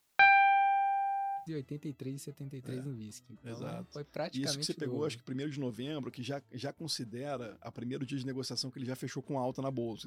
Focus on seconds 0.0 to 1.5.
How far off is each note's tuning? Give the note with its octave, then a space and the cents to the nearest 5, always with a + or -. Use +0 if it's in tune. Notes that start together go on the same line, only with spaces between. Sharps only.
G5 +15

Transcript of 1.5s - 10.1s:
e 83,73 é. no VISC. Então, Exato. Foi praticamente Isso que você pegou, acho que primeiro de novembro, que já, já considera a primeiro dia de negociação que ele já fechou com alta na bolsa bolso.